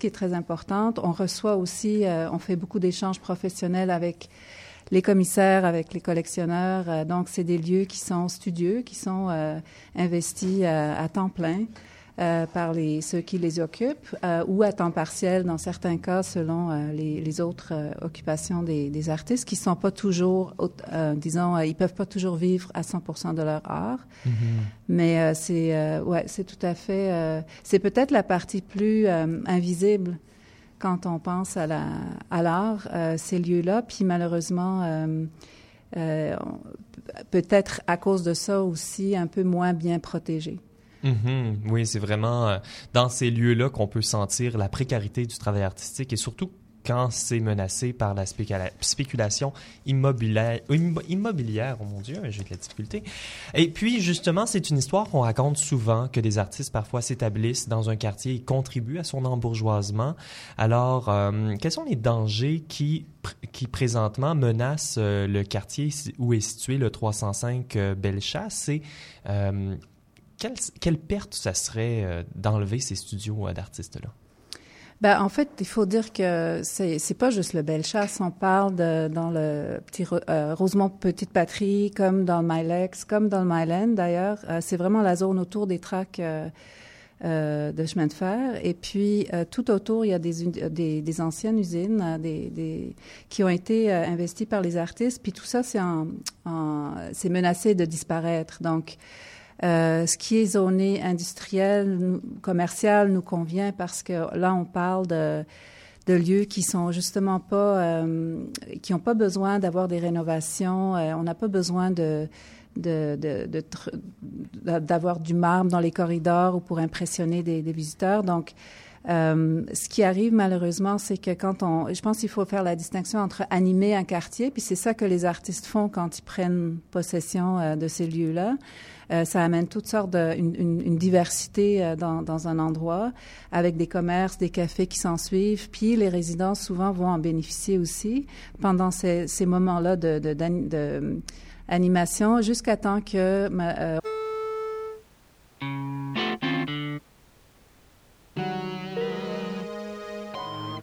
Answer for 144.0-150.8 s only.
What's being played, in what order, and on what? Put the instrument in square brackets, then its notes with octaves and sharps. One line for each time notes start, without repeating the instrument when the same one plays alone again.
[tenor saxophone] A4
[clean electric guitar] C#3
A3 B3 F4 G4 A4 F#5
D#3 C4 C#4 F4
D3
[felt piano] D#3 G3 [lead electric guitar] F#3 [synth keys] F#4 F#5
[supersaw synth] G#3 D#5 [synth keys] A#4 B4
[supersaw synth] A2 D#3 [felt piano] C#5 F#5 B5 [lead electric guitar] C6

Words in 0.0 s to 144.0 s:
qui est très importante. On reçoit aussi, on fait beaucoup d'échanges professionnels avec les commissaires avec les collectionneurs. Euh, donc, c'est des lieux qui sont studieux, qui sont euh, investis euh, à temps plein. Par les, ceux qui les occupent ou à temps partiel dans certains cas selon les, les, autres occupations des, des, artistes qui sont pas toujours, disons, ils peuvent pas toujours vivre à 100% de leur art. Mm-hmm. Mais c'est ouais, c'est tout à fait, c'est peut-être la partie plus invisible quand on pense à la à l'art, euh, ces lieux-là, puis malheureusement, euh, euh, peut-être à cause de ça aussi un peu moins bien protégés. Mm-hmm. Oui, c'est vraiment dans ces lieux-là qu'on peut sentir la précarité du travail artistique et surtout quand c'est menacé par la spéculation immobilière, immobilière, oh mon Dieu, j'ai de la difficulté. Et puis, justement, c'est une histoire qu'on raconte souvent, que des artistes parfois s'établissent dans un quartier et contribuent à son embourgeoisement. Alors, euh, quels sont les dangers qui, qui présentement menacent euh, le quartier où est situé le 305 euh, Bellechasse? Quelle, quelle perte ça serait d'enlever ces studios d'artistes-là? Ben, en fait, il faut dire que c'est c'est pas juste le Bellechasse. On parle de, dans le petit euh, Rosemont Petite Patrie, comme dans le Milex, comme dans le Myland d'ailleurs. Euh, c'est vraiment la zone autour des tracks. Euh, euh, de chemin de fer. Et puis, euh, tout autour, il y a des, des, des anciennes usines euh, des, des, qui ont été investies par les artistes. Puis tout ça, c'est en, en c'est menacé de disparaître. Donc, euh, ce qui est zoné industriel, commercial, nous convient parce que là, on parle de de lieux qui sont justement pas, euh, qui n'ont pas besoin d'avoir des rénovations. Euh, on n'a pas besoin de d'avoir du marbre dans les corridors ou pour impressionner des, des visiteurs. Donc, euh, ce qui arrive malheureusement, c'est que quand on, je pense qu'il faut faire la distinction entre animer un quartier, puis c'est ça que les artistes font quand ils prennent possession euh, de ces lieux-là. Euh, ça amène toutes sortes de, une, une, une diversité euh, dans, dans, un endroit, avec des commerces, des cafés qui s'en suivent. Puis les résidents souvent vont en bénéficier aussi pendant ces, ces moments-là de, de, de animation jusqu'à temps que, euh,